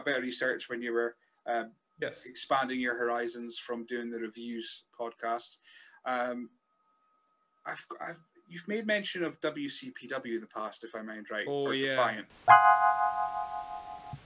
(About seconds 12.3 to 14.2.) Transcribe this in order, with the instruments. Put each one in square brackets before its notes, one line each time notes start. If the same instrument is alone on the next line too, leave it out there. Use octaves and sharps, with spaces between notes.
[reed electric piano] F5 F#5 G#5 C6 D#6 F#6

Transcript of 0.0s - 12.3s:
bit of research when you were um, yes, expanding your horizons from doing the reviews podcast. Um, I've, I've you've made mention of WCPW in the past, if I mind right. oh or yeah, Defiant.